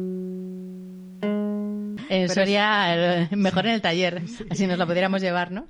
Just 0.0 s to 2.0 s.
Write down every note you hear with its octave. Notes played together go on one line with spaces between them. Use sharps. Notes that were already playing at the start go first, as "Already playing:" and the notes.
Already playing: F#3
G#3